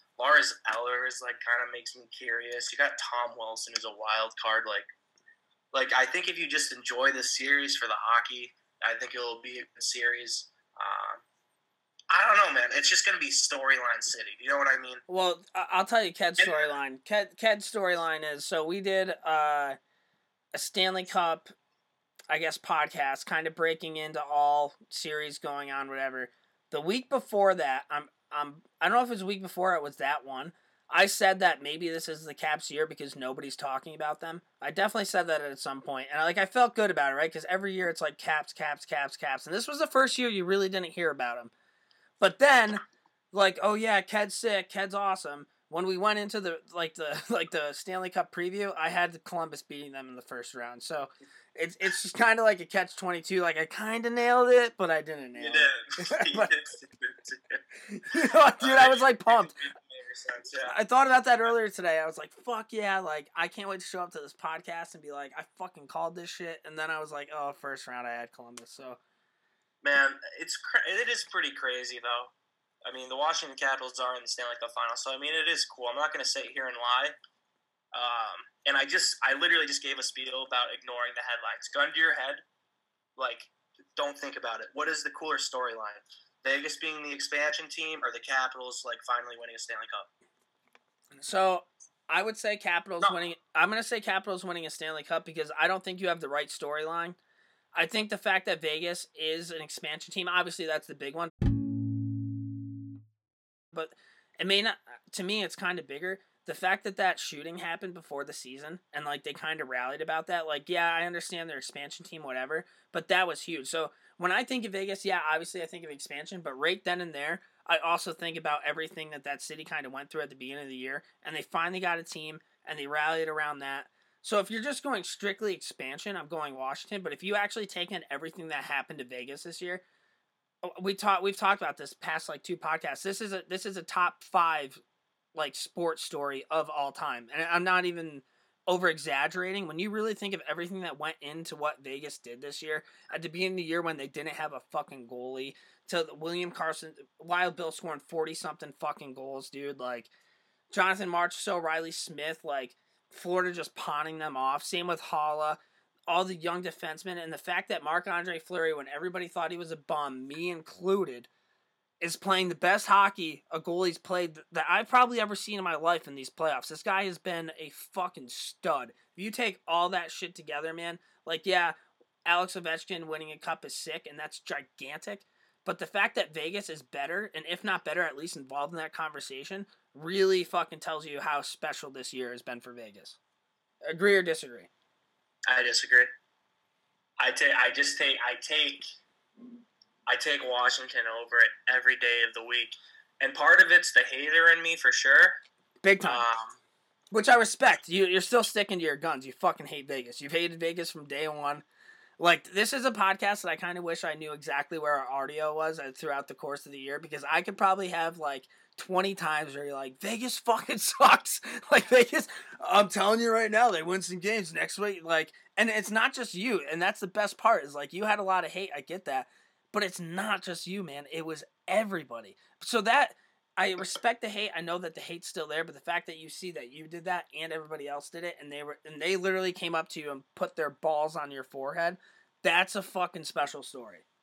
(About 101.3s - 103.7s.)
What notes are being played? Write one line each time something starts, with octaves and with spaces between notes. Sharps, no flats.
A2 C#4